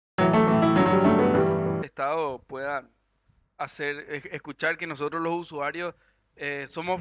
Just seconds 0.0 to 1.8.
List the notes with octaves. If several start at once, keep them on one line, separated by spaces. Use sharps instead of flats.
A2 E3 F#3
A3
A2 E3
E4
G2 D3 F#3
F#3
G3
G2 D3 A3
B3
G2 E3 G3
E3